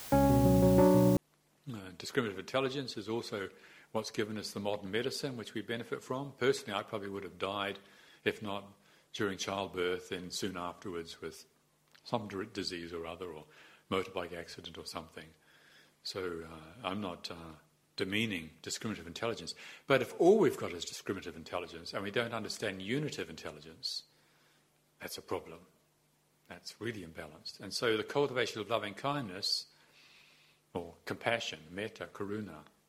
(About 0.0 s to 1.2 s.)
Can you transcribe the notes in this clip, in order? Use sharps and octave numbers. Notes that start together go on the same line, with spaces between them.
C#2 C#4
B2
F#3
F#3
F#3 D4
B2